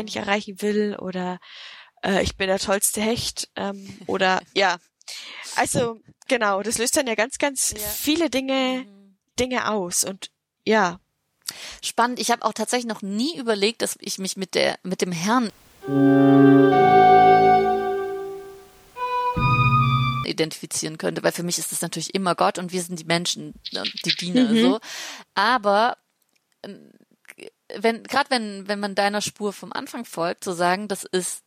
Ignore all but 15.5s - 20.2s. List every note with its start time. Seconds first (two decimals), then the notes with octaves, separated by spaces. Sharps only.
15.88 C#3 G4
16.72 A1 F#5
18.97 B4
19.37 A#1 C3 D#6
19.81 D6